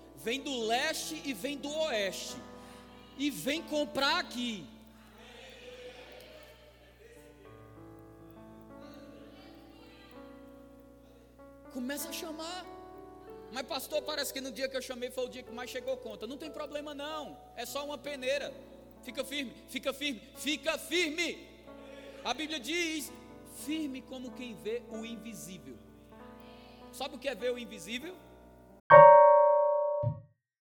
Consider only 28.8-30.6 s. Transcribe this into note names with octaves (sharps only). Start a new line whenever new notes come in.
C#5 D5 A#5 C#6 G6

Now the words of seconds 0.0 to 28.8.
vêm do leste e vêm do oeste. E vem comprar aqui. Começa a chamar. Mas pastor, parece que no dia que eu chamei foi o dia que mais chegou conta. Não tem problema não. É só uma peneira. Fica firme, fica firme, fica firme. A Bíblia diz: firme como quem vê o invisível. Sabe o que é ver o invisível?